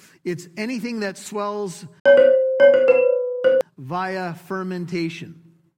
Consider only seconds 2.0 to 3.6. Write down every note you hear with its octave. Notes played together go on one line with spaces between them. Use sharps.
C#5
C5
C#5
C5
B4
C5